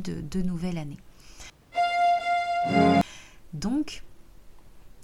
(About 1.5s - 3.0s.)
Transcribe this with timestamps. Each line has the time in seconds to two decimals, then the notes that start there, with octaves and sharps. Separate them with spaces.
1.75 F5
2.20 F5
2.65 F#2 C#3 F3 G#3 F5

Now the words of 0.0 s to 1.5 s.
de, de nouvelle année.